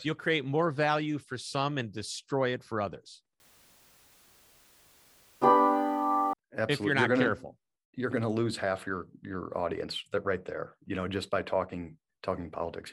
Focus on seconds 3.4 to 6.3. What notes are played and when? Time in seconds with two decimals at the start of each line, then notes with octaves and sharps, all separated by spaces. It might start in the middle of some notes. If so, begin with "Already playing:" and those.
5.41 B3 D4 G4 B5